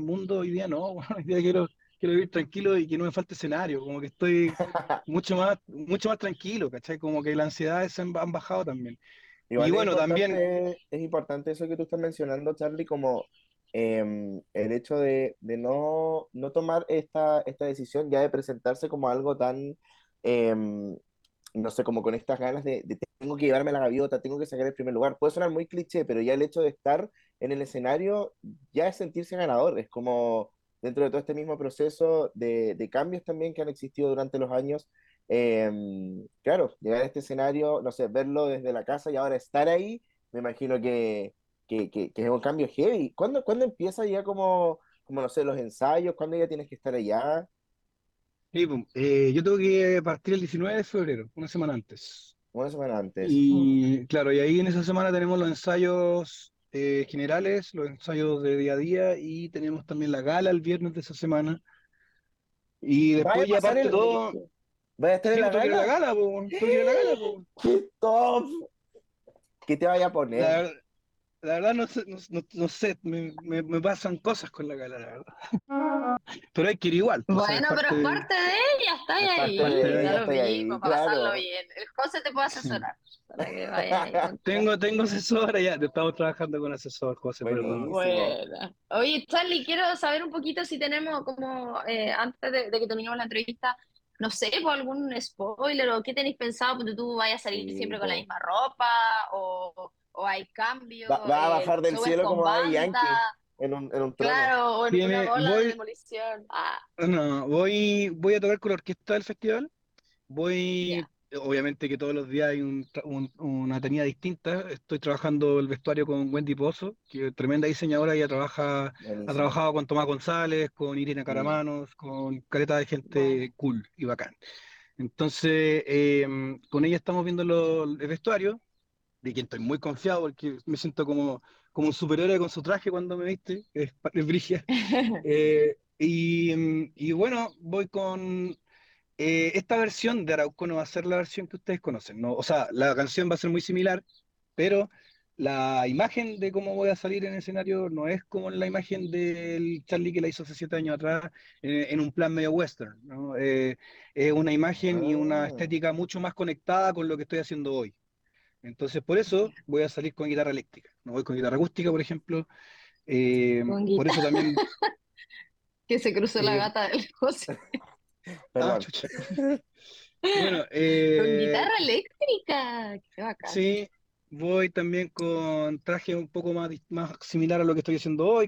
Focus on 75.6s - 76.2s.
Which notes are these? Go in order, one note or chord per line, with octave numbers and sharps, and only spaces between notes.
C#4
D#4
C#4
B3